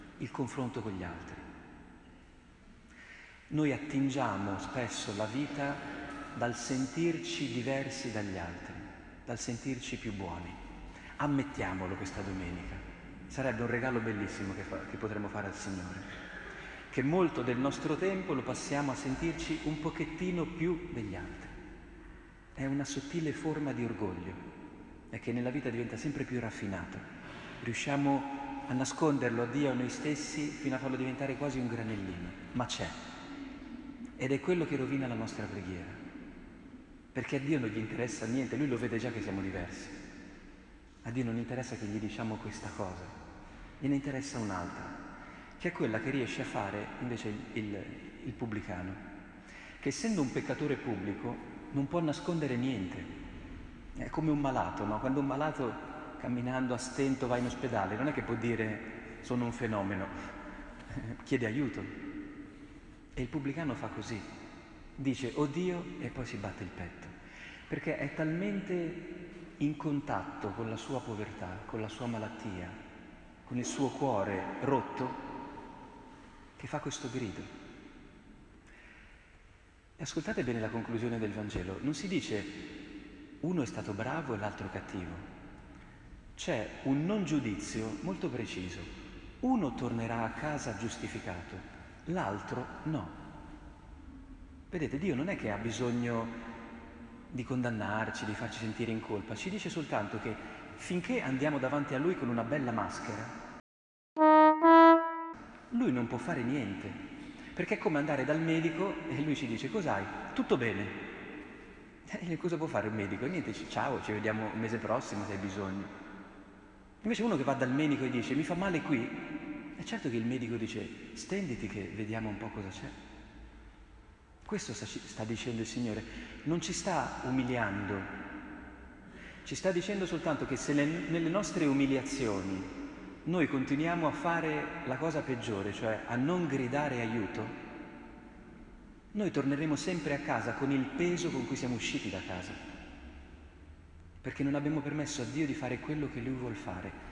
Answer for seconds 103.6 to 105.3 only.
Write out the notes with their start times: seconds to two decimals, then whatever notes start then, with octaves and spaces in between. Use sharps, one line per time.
104.19 D#4
104.63 E4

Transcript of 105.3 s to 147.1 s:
Lui non può fare niente, perché è come andare dal medico e lui ci dice cos'hai? Tutto bene. E cosa può fare il medico? Niente, ciao, ci vediamo il mese prossimo se hai bisogno. Invece uno che va dal medico e dice mi fa male qui, è certo che il medico dice stenditi che vediamo un po' cosa c'è. Questo sta, dicendo il Signore, non ci sta umiliando, ci sta dicendo soltanto che se le, nelle nostre umiliazioni noi continuiamo a fare la cosa peggiore, cioè a non gridare aiuto, noi torneremo sempre a casa con il peso con cui siamo usciti da casa, perché non abbiamo permesso a Dio di fare quello che Lui vuole fare,